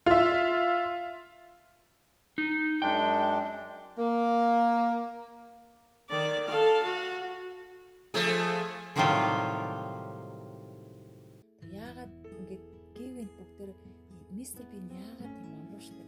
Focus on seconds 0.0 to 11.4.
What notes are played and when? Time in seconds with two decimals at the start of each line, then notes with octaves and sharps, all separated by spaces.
0.06 F4 E5
2.38 D#4
2.82 F#2 G#3 D4 G5
3.98 A#3
6.10 D#3 D5
6.48 A4 F5
6.83 F#4
8.14 F3 A3 G#4
8.96 A2 C3 D#3 F#3 G3 F4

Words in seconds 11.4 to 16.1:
яагаад ингээд гівэнд бүгдээр мистер Бин яагаад тийм бамрууштай